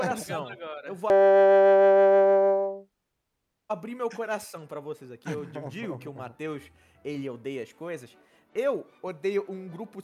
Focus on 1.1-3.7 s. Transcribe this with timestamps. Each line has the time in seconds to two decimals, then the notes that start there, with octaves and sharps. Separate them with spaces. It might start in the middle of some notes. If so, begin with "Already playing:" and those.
Already playing: G3